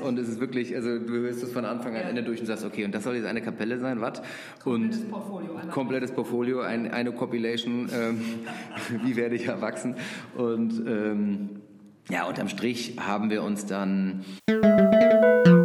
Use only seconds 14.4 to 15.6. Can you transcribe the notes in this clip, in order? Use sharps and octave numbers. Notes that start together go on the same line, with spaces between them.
A3
G#3 E5
G3
A3 E5
A#3
A3
B4
F3